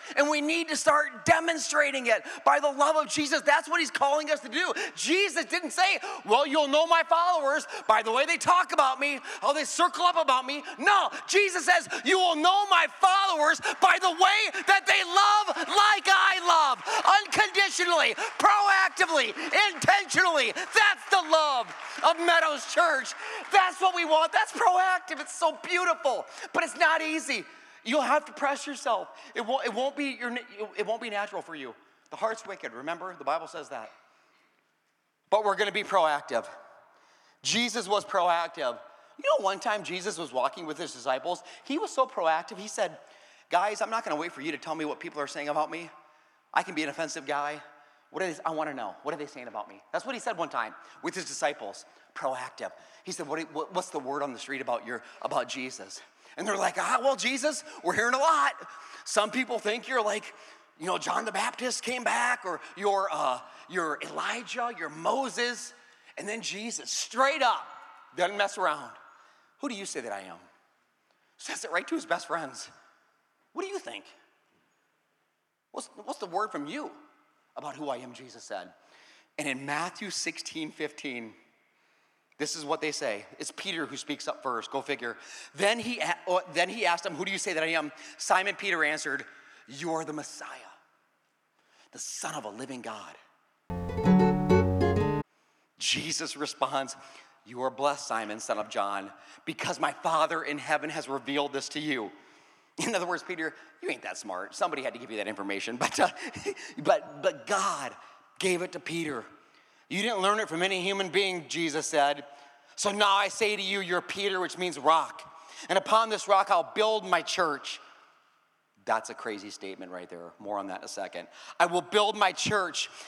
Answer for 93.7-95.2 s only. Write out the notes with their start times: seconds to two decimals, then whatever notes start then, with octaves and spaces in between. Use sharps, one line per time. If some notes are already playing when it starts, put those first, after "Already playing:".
Already playing: F2
93.89 B4
93.97 A4
94.04 D3 F#3 G#4 B4
94.19 F#4 A4
94.49 F#2 F#4 A4
94.81 F4 G#4
94.96 D3 G#3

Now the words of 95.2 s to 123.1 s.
Jesus responds, You are blessed, Simon, son of John, because my Father in heaven has revealed this to you. In other words, Peter, you ain't that smart. Somebody had to give you that information, but, uh, but, but God gave it to Peter. You didn't learn it from any human being, Jesus said. So now I say to you, you're Peter, which means rock. And upon this rock, I'll build my church. That's a crazy statement right there. More on that in a second. I will build my church,